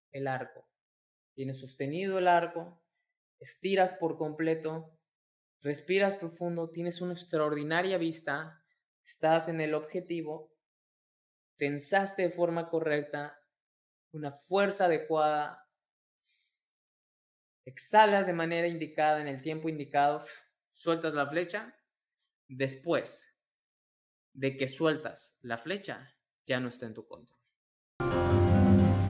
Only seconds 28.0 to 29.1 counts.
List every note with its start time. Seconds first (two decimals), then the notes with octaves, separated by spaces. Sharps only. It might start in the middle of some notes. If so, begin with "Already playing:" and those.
Already playing: C3 F3 D4 F4
28.11 F2 C4
28.30 G2 C4
28.48 F3
28.54 B3
28.66 G2
28.78 C4
28.84 F3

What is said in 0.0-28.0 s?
el arco, tienes sostenido el arco, estiras por completo, respiras profundo, tienes una extraordinaria vista, estás en el objetivo, pensaste de forma correcta, una fuerza adecuada, exhalas de manera indicada en el tiempo indicado, sueltas la flecha, después de que sueltas la flecha, ya no está en tu control.